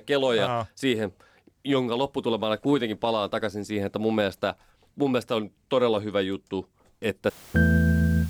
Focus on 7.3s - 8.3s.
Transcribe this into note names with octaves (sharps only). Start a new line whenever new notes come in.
E2 E3 A3 G6